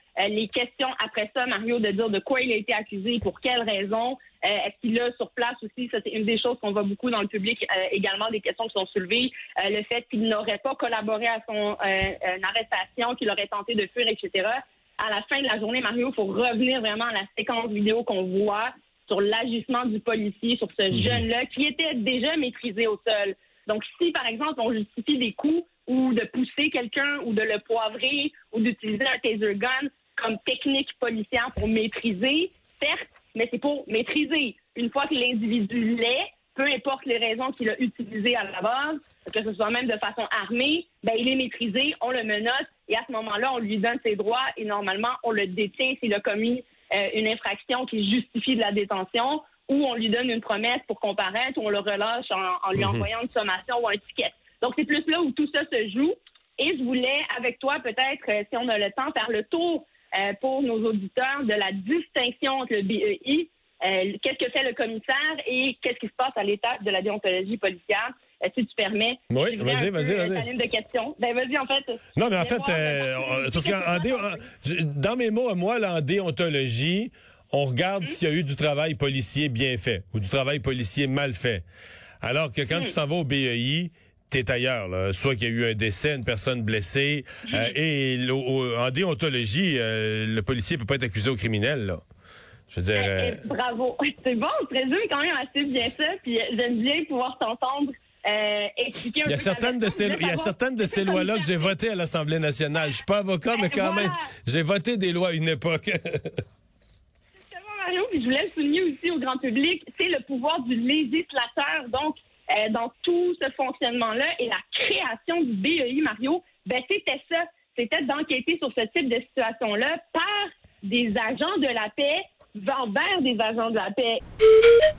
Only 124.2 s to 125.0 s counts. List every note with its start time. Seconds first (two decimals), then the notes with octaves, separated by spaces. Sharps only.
124.40 A4
124.62 A#4
124.81 D#5